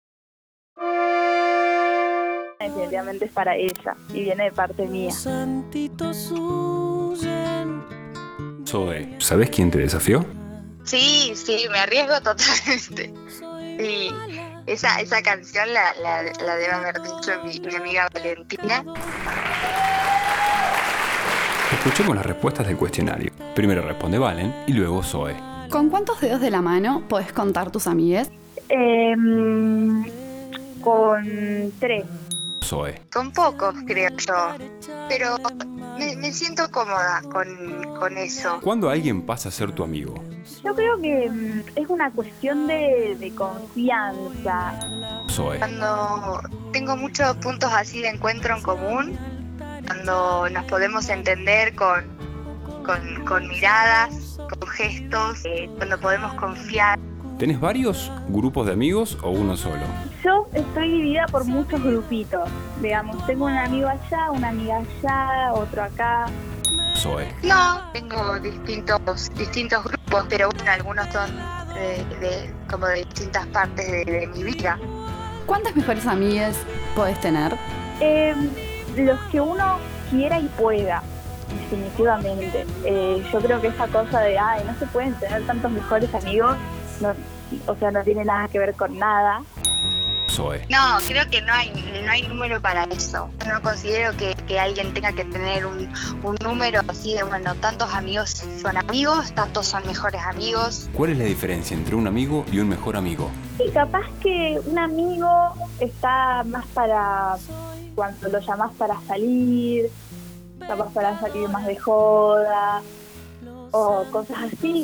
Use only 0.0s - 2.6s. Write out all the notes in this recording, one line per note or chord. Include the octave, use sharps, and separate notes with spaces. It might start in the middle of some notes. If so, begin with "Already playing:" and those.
F4 C5 D5 D6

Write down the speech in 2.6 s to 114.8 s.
definitivamente es para ella y viene de parte mía. Zoe, ¿sabes quién te desafió? Sí, sí, me arriesgo totalmente. Sí, esa, esa canción la, la, la debe haber dicho mi, mi amiga Valentina. Escuchemos las respuestas del cuestionario. Primero responde Valen y luego Zoe. ¿Con cuántos dedos de la mano podés contar tus amigues? Em, con tres. Zoe. Con pocos, creo yo. Pero me, me siento cómoda con, con eso. ¿Cuándo alguien pasa a ser tu amigo? Yo creo que mm, es una cuestión de, de confianza. Zoe. Cuando tengo muchos puntos así de encuentro en común, cuando nos podemos entender con, con, con miradas, con gestos, eh, cuando podemos confiar. ¿Tenés varios grupos de amigos o uno solo? Yo estoy dividida por muchos grupitos. Digamos, tengo un amigo allá, una amiga allá, otro acá. Zoe. No, tengo distintos, distintos grupos, pero bueno, algunos son de, de- como de distintas partes de, de mi vida. ¿Cuántas mejores amigas podés tener? Em, los que uno quiera y pueda, definitivamente. Eh, yo creo que esa cosa de, ay, no se pueden tener tantos mejores amigos, no, o sea, no tiene nada que ver con nada. No, creo que no hay, no hay número para eso. No considero que, que alguien tenga que tener un, un número así de, bueno, tantos amigos son amigos, tantos son mejores amigos. ¿Cuál es la diferencia entre un amigo y un mejor amigo? Y capaz que un amigo está más para cuando lo llamas para salir, capaz para salir más de joda o cosas así.